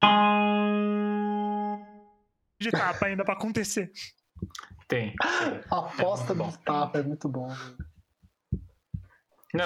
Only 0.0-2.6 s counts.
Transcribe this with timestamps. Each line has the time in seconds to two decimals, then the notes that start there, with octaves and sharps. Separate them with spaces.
0.03 G#3 G#4 C6